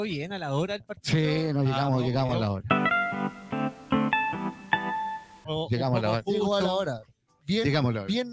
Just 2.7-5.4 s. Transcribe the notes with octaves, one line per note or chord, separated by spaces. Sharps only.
D3 G3 B3 E5
E5
F5
D3 G3 B3
D3 A3 C4
D3 A3 C4
A5
E3 G3 B3
E3 G3 B3 A5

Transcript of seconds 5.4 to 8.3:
o- Llegamos a la un hora. poco Llegó a la justo. hora. Bien, Llegamos a la hora. bien